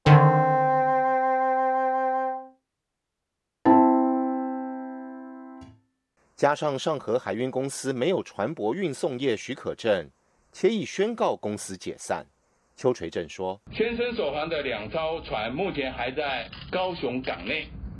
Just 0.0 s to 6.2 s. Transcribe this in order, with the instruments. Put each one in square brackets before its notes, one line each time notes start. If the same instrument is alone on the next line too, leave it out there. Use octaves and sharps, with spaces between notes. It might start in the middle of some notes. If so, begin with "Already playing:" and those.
[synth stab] D3 D#3 [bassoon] C4
[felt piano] C4 E4 A5